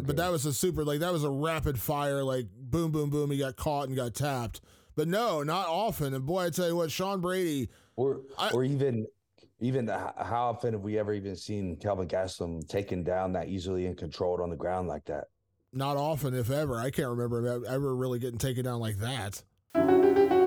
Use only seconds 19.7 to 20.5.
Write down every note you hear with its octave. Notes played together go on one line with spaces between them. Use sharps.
F#2 D3 F#3 E4
F#4
G4
G4
F#4